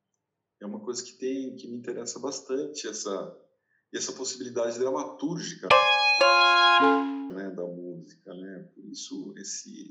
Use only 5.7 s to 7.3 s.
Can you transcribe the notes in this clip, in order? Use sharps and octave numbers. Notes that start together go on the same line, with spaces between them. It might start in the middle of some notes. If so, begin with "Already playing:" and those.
C5 D5 G#5
F4 C#5
C#4 A4 G#5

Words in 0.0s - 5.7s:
é uma coisa que tem que me interessa bastante essa essa possibilidade dramatúrgica,